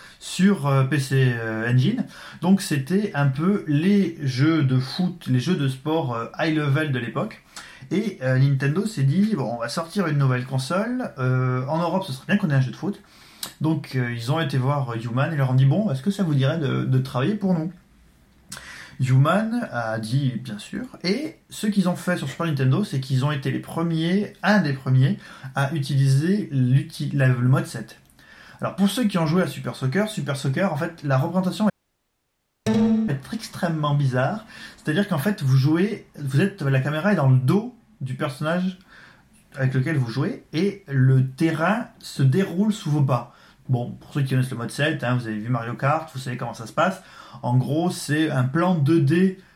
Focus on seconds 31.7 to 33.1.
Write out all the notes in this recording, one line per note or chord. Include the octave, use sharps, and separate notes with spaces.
A3
A#3